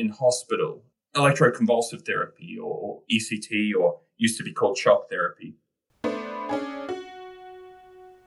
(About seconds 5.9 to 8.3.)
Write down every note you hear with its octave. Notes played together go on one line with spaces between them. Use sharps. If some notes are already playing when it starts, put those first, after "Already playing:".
A3 B3 D4 B4 C5
C#4 D4 G#4
F#4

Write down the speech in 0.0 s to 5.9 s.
in hospital, electroconvulsive therapy or, or ECT or used to be called shock therapy.